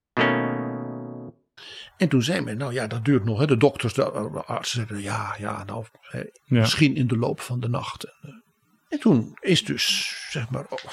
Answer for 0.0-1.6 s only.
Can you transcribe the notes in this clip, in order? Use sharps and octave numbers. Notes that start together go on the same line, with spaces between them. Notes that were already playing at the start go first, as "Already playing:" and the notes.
B2 D#3 A3 A#3 C#4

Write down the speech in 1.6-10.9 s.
En toen zei men, nou ja, dat duurt nog. Hè. De dokters, de artsen zeiden, ja, ja, nou, hè, misschien in de loop van de nacht. En, eh, en toen is dus, zeg maar,